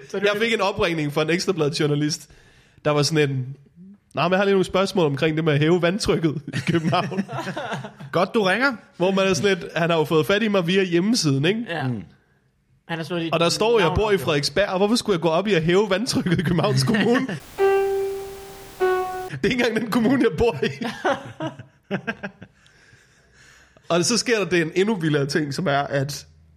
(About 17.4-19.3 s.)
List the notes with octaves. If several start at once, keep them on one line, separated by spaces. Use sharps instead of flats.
G4
F#4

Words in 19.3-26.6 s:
det er ikke engang den kommune, jeg bor i. og så sker der det en endnu vildere ting, som er, at